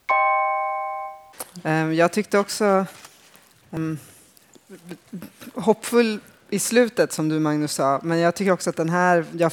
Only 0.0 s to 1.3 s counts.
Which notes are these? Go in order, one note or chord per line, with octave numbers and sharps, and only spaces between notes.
D#5 G5 C6 C#7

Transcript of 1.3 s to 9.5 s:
Eh, jag tyckte också um, hoppfull i slutet som du Magnus sa, men jag tycker också att den här Jag